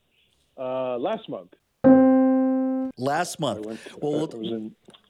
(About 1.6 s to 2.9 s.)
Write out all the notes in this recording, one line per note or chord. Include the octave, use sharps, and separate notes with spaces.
C4